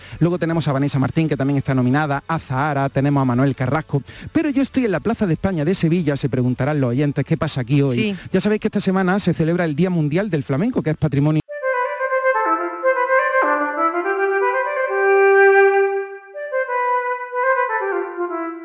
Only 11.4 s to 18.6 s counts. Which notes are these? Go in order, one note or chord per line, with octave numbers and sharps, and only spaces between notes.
D5
C5
B4
D5
C5
C5
C5
A4
E4
F4
C5
B4
C5
D5
C5
D4
D4
E4
F4
G4
G4
G4
B4
C5
D5
C5
G4
D5
C5
B4
B4
C5
B4
A4
G4
F4
F4
E4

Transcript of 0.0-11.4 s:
Luego tenemos a Vanessa Martín, que también está nominada, a Zahara, tenemos a Manuel Carrasco, pero yo estoy en la Plaza de España de Sevilla, se preguntarán los oyentes, ¿qué pasa aquí hoy? Sí. Ya sabéis que esta semana se celebra el Día Mundial del Flamenco, que es Patrimonio